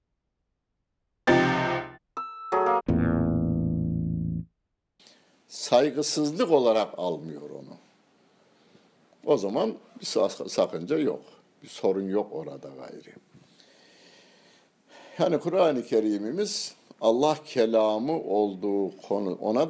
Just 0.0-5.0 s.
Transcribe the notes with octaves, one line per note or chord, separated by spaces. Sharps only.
C#2 C3 F3 D#4 G4 A6
E6
F#3 A3 G#4
A#3
A1 E2 A#2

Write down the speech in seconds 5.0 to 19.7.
saygısızlık olarak almıyor onu. O zaman bir sakınca yok. Bir sorun yok orada gayri. Yani Kur'an-ı Kerim'imiz Allah kelamı olduğu konu ona